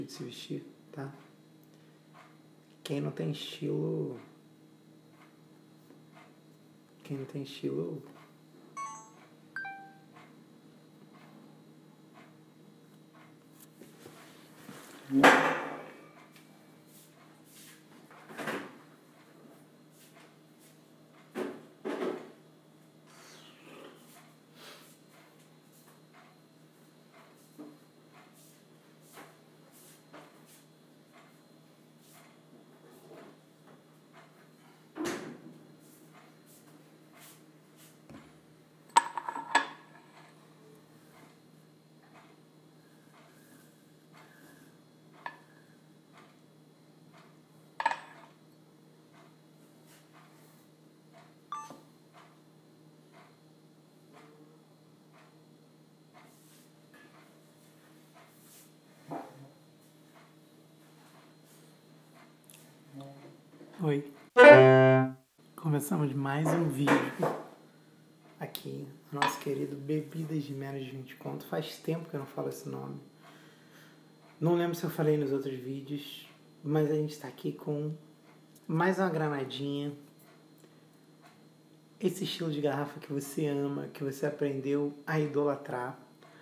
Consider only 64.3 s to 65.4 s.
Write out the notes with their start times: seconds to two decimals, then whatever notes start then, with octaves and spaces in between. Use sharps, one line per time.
64.36 B3
64.43 D4
64.51 C3